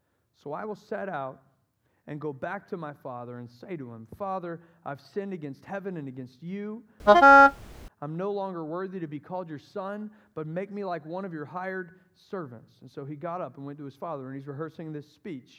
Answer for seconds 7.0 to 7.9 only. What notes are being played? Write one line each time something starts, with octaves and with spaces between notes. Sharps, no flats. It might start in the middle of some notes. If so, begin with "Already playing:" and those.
G#3
F4
C#4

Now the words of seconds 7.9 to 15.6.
I'm no longer worthy to be called your son, but make me like one of your hired servants. And so he got up and went to his father, and he's rehearsing this speech.